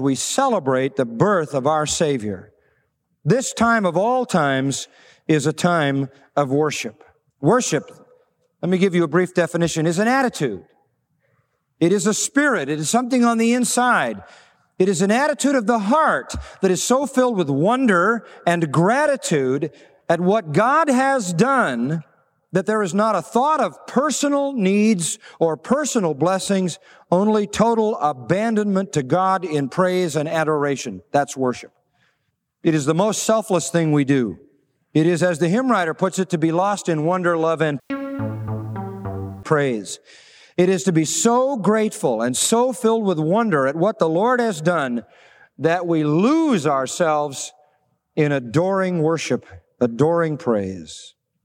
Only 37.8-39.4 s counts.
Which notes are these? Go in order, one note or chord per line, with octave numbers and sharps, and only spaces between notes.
C#4
A2
A2
G3
G2